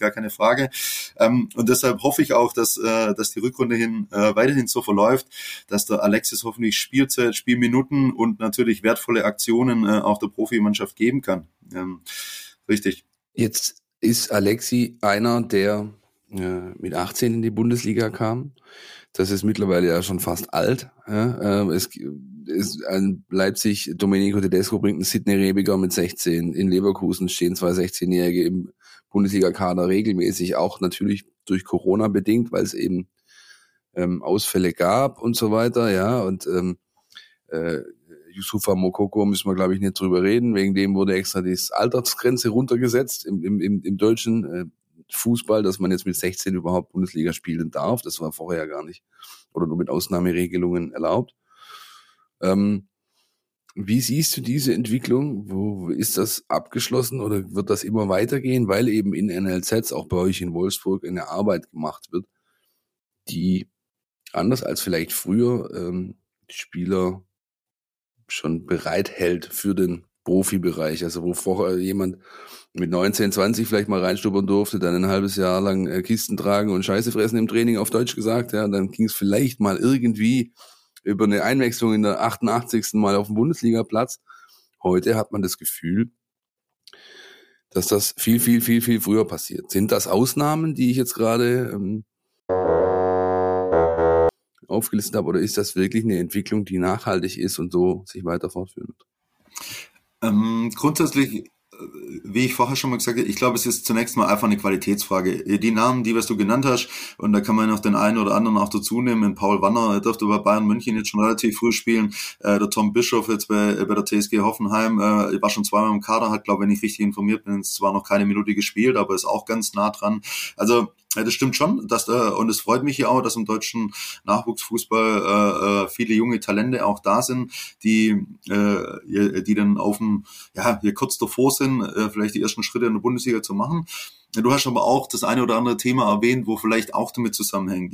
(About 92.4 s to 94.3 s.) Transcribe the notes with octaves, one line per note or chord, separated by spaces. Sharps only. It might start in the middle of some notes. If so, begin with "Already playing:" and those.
F#2
E2
F#2
E2
E2